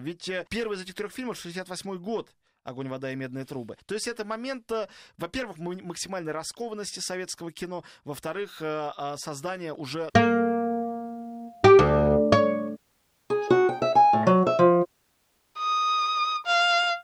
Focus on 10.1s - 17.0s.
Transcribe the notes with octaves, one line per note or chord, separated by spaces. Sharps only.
A#3
G4
D2
C#5
G#4
F#4
G5
E5
G#5
A2
F#3
E5
F3
D#6
F5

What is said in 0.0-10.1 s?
Ведь э, первый из этих трех фильмов 68 год огонь, вода и медные трубы. То есть это момент, э, во-первых, максимальной раскованности советского кино, во-вторых, э, э, создание уже